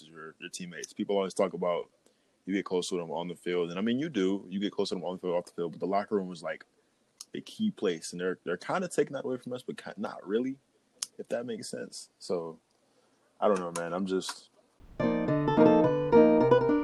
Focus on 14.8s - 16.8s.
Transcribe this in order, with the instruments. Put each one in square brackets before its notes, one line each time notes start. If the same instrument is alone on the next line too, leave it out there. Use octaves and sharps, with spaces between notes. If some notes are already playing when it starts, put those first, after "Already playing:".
[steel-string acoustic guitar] F3 A#3 D#4 D5
D3 D#5
A4
F3 A#3 D#4 A#4
A4
D3 B4
F3 A#3 D#4 A#4
C3 A#4
B4
A#4
D4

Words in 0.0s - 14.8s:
to your, your teammates. People always talk about you get close to them on the field. And I mean you do, you get close to them on the field, off the field, but the locker room was like a key place. And they're they're kind of taking that away from us, but not really, if that makes sense. So I don't know, man. I'm just